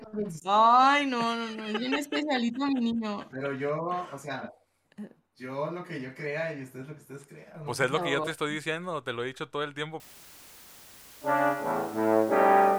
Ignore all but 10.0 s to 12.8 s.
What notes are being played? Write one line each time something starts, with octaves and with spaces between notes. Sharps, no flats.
C#3 D4
E2 A2
A2
B2 G3 A3 C#4 D#4 G4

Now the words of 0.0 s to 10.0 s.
Ay, no, no, no. Es bien especialito mi niño. Pero yo, o sea, yo lo que yo crea y ustedes lo que ustedes crean. Pues es lo que yo te estoy diciendo, te lo he dicho todo el tiempo,